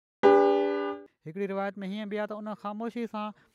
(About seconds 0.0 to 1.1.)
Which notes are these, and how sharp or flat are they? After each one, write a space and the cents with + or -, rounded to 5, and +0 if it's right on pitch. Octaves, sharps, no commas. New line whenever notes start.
D4 -25 G4 +40 B4 +0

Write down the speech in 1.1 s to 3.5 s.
हिकिड़ी रिवायत में हीअं बि आहे त उन ख़ामोशी सां